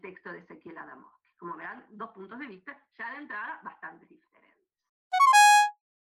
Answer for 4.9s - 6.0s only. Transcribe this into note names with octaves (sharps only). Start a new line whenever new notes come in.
F#5
C#6
C6
G#5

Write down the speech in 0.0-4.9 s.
texto de Ezequiel Adamov. Como verán, dos puntos de vista ya de entrada bastante diferentes.